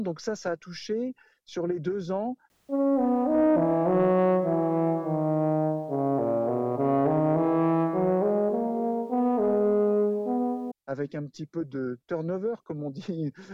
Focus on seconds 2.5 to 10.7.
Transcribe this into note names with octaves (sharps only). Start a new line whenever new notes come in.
C#4
B3
D#4
E3
F#3
E3
D#3
C#3
A#2
B2
C#3
D#3
E3
F#3
G#3
A#3
B3
G#3
B3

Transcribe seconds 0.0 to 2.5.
Donc ça, ça a touché sur les deux ans